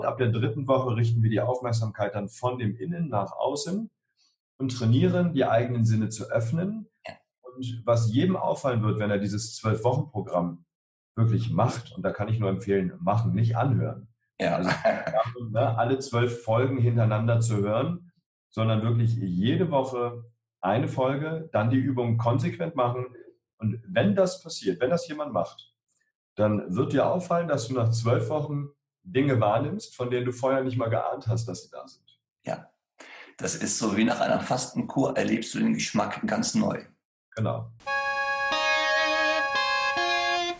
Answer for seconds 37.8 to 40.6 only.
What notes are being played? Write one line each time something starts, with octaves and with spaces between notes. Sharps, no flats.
C#5 G#5
D#4
C5
F4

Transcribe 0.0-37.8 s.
Ab der dritten Woche richten wir die Aufmerksamkeit dann von dem Innen nach außen und trainieren, die eigenen Sinne zu öffnen. Und was jedem auffallen wird, wenn er dieses Zwölf-Wochen-Programm wirklich macht, und da kann ich nur empfehlen, machen, nicht anhören. Ja. Also, ne, alle zwölf Folgen hintereinander zu hören, sondern wirklich jede Woche eine Folge, dann die Übung konsequent machen. Und wenn das passiert, wenn das jemand macht, dann wird dir auffallen, dass du nach zwölf Wochen Dinge wahrnimmst, von denen du vorher nicht mal geahnt hast, dass sie da sind. Ja, das ist so wie nach einer Fastenkur erlebst du den Geschmack ganz neu. Genau.